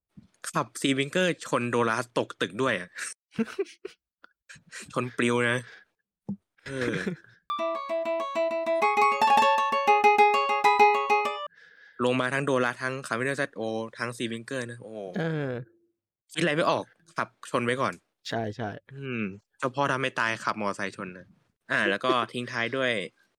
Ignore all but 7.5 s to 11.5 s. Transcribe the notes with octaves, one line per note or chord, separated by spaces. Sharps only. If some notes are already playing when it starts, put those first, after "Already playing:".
Already playing: D6
E4
C#5
E4
E4
C#5
E4
E4
E4
G#4 C#6
G#4 C#6
C#5
A5
C#5 G#5
C#5 A5
C#5
C#5
G#4
G#4
G#4
C#5
G#4
G#4 B5
G#4
C#5
G#4
D5